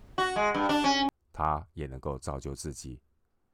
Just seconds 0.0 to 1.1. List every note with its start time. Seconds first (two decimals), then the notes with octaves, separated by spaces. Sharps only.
0.18 F#4
0.36 G#3
0.54 G2
0.69 D4
0.84 C#4